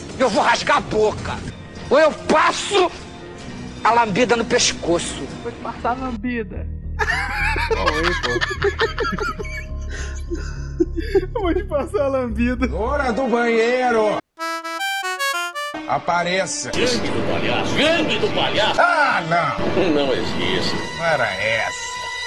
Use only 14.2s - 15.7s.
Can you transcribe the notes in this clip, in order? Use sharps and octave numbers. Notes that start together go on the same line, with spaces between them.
E4
E4
G5
F#4
C#5
F4
D5